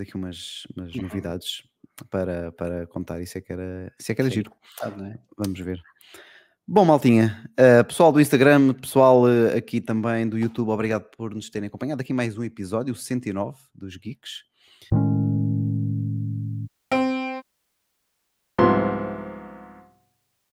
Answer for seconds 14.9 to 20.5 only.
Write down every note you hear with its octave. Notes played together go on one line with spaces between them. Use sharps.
A2 D#3 G#3 C#4
C4
C2 G#2 C3 F3 B3 C6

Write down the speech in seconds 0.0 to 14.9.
aqui umas, umas uhum. novidades para, para contar. Isso é que era, isso é que era giro. é? Vamos ver. Bom, Maltinha, uh, pessoal do Instagram, pessoal uh, aqui também do YouTube, obrigado por nos terem acompanhado. Aqui mais um episódio, o 109 dos Geeks.